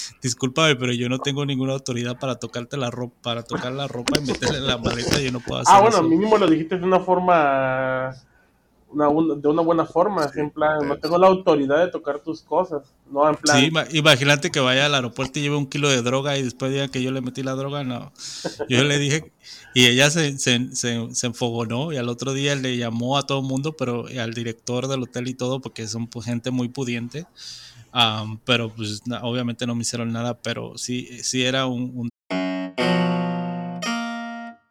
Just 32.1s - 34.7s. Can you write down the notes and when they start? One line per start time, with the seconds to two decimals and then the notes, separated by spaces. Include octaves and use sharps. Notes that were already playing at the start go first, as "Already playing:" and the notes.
32.31 F#2
32.78 B2 F3 F#3
33.82 A#3 D#5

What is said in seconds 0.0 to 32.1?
discúlpame, pero yo no tengo ninguna autoridad para tocarte la ropa, para tocar la ropa y meterle en la maleta, yo no puedo hacer Ah, bueno, eso. mínimo lo dijiste de una forma. Una, un- de una buena forma. Sí, en plan, no tengo la autoridad de tocar tus cosas. No, en plan. Sí, ima- imagínate que vaya al aeropuerto y lleve un kilo de droga y después diga que yo le metí la droga, no. Yo le dije, y ella se, se, se, se enfogonó y al otro día le llamó a todo el mundo, pero al director del hotel y todo, porque son pues, gente muy pudiente. Am, pero pues na- obviamente no me hicieron nada, pero sí, sí era un, un